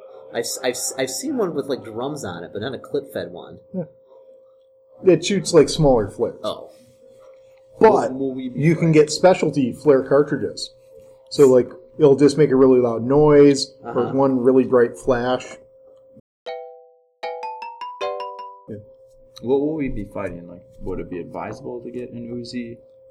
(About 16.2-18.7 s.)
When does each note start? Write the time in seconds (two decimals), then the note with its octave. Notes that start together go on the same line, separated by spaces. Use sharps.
16.46 B4 E5 G5
17.23 B4 E5 G5 G#5
17.43 A5
17.62 A#5
17.81 B5
18.01 G4 B4 D5 F#5 C6
18.20 B5
18.39 B5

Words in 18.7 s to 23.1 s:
What will we be fighting? Like, would it be advisable to get an Uzi?